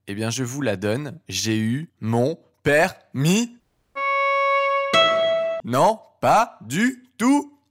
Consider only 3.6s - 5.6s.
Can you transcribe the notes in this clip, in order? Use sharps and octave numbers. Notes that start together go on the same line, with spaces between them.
C#5
E5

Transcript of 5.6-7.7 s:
Non, pas du tout.